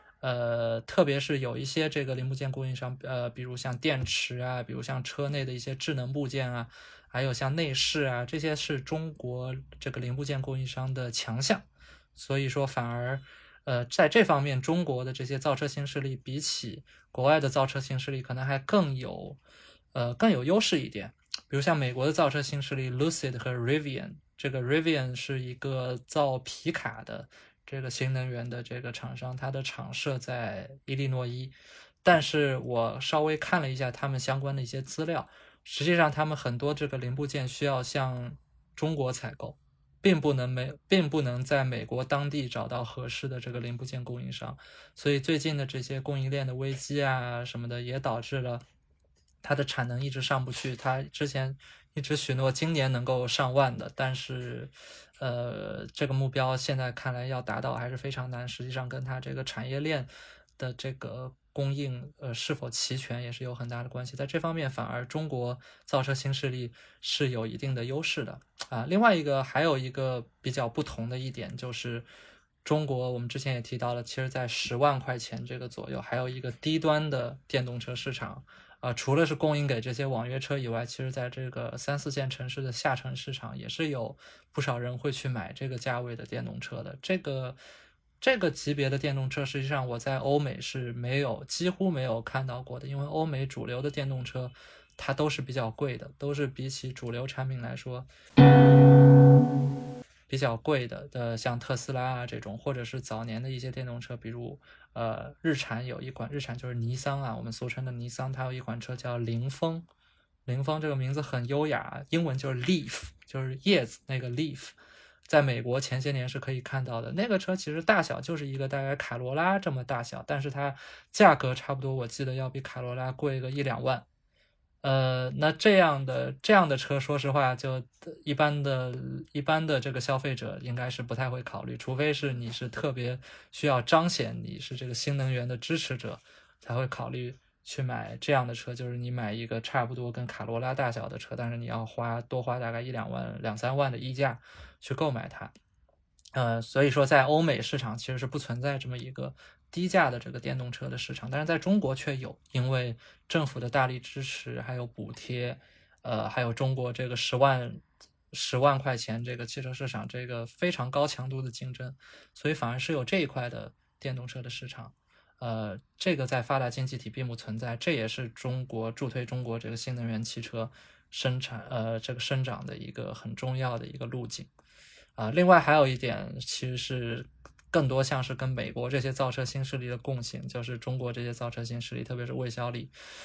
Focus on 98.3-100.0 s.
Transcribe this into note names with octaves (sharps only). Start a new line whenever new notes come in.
C#3 B3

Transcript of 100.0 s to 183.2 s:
比较贵的。的像特斯拉啊这种，或者是早年的一些电动车，比如呃日产有一款日产就是尼桑啊，我们俗称的尼桑，它有一款车叫凌风。凌风这个名字很优雅，英文就是 leaf，就是叶子那个 leaf，在美国前些年是可以看到的。那个车其实大小就是一个大概卡罗拉这么大小，但是它价格差不多，我记得要比卡罗拉贵个一两万。呃，那这样的这样的车，说实话，就一般的一般的这个消费者应该是不太会考虑，除非是你是特别需要彰显你是这个新能源的支持者，才会考虑。去买这样的车，就是你买一个差不多跟卡罗拉大小的车，但是你要花多花大概一两万、两三万的溢价去购买它。呃，所以说在欧美市场其实是不存在这么一个低价的这个电动车的市场，但是在中国却有，因为政府的大力支持，还有补贴，呃，还有中国这个十万十万块钱这个汽车市场这个非常高强度的竞争，所以反而是有这一块的电动车的市场。呃，这个在发达经济体并不存在，这也是中国助推中国这个新能源汽车生产呃这个生长的一个很重要的一个路径啊。另外还有一点，其实是更多像是跟美国这些造车新势力的共性，就是中国这些造车新势力，特别是魏小李，